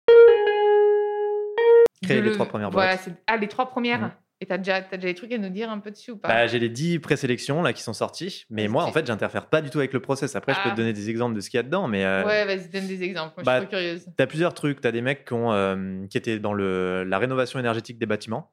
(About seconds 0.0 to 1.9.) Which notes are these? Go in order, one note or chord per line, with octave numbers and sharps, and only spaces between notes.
A#4
G#4
G#4
A#4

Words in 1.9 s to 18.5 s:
Créer les le- trois premières Voilà, boîtes. c'est ah les trois premières. Mhm. Et t'as déjà, t'as déjà des trucs à nous dire un peu dessus ou pas Bah, j'ai les 10 présélections là qui sont sorties, mais moi en fait j'interfère pas du tout avec le process. Après, je peux Ah. te donner des exemples de ce qu'il y a dedans, mais euh, Ouais, vas-y, donne des exemples. Moi, bah, je suis trop curieuse. T'as plusieurs trucs. T'as des mecs qui, ont, euh, qui étaient dans le, la rénovation énergétique des bâtiments.